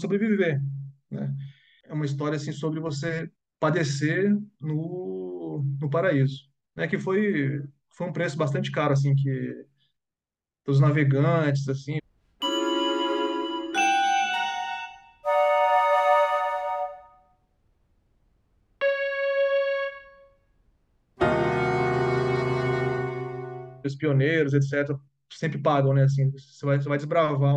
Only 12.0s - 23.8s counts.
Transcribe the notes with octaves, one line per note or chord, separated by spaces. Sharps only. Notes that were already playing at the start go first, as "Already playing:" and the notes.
C#4 D4 E4 F4 G#4 B5 F#7
F#5 G5 F#6 E7
G5 A#5
D5 F#5 A#5 D#6
C#5
D#1 C3 F4 F#4 D#5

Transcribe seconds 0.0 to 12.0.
sobreviver, né? É uma história assim sobre você padecer no, no paraíso, né? Que foi foi um preço bastante caro assim que os navegantes assim,